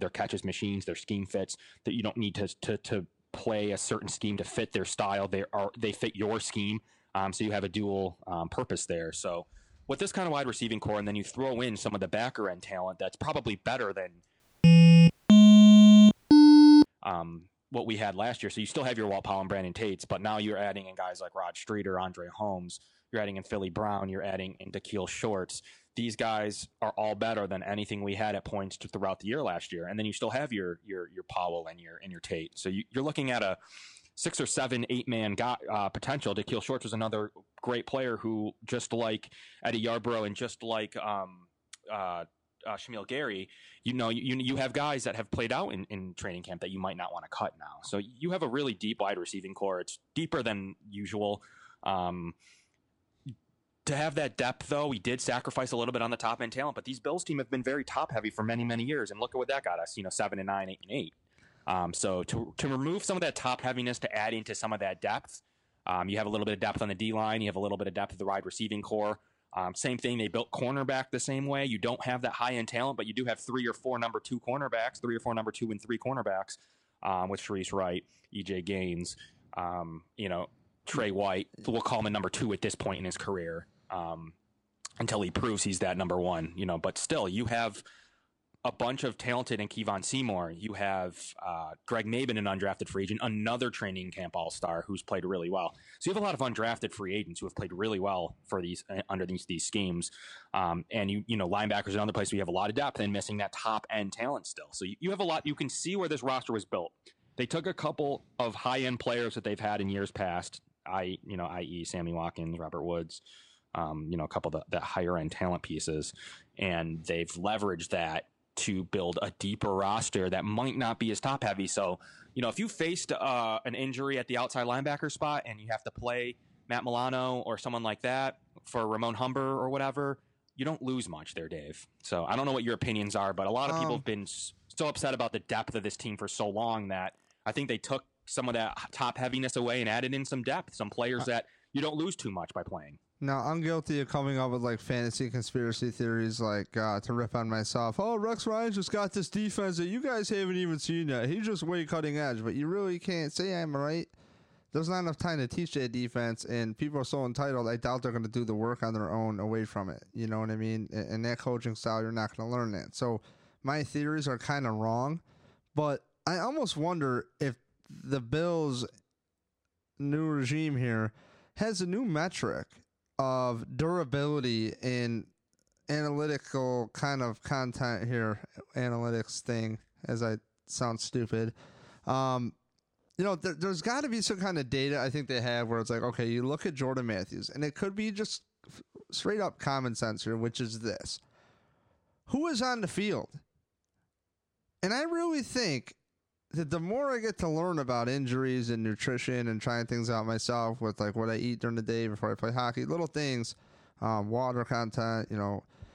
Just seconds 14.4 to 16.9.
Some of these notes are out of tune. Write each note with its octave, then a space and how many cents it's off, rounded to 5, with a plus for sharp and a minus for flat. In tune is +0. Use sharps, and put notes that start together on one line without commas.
E3 +20
G#3 +25
D4 +25